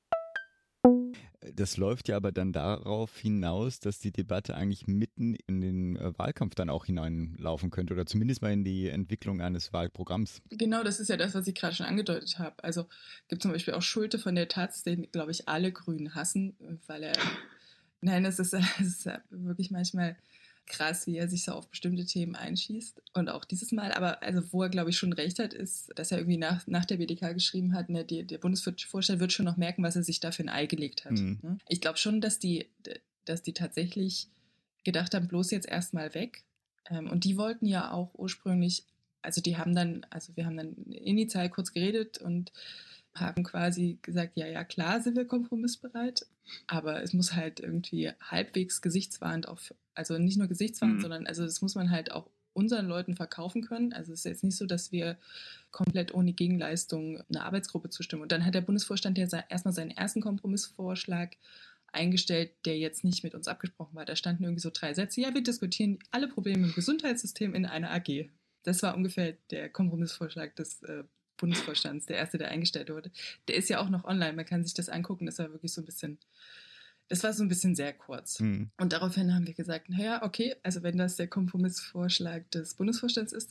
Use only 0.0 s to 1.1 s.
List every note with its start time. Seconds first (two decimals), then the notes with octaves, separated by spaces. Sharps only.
0.12 E5
0.36 G6
0.85 B3